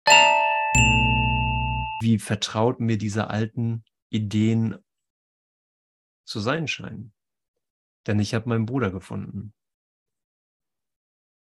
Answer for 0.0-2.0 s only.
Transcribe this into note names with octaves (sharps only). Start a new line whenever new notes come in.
D5 E5 A5 A#5 E7
B1 A2 E7 F7